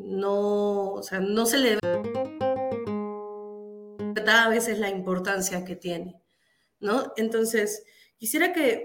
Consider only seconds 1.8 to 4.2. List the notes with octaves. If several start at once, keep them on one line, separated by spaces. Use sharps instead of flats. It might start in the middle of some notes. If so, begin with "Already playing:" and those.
F3
G#3
A#3
C4
D#4
C4
C4
A#3
G#3
G#3